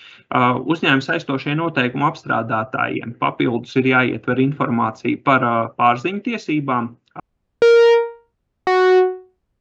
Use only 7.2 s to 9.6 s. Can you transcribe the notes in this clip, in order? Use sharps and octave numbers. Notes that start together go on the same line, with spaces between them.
A#4
F#4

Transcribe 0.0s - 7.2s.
Uzņēmuma saistošie noteikumi apstrādātājiem papildus ir jāietver informācija par pārziņu tiesībām.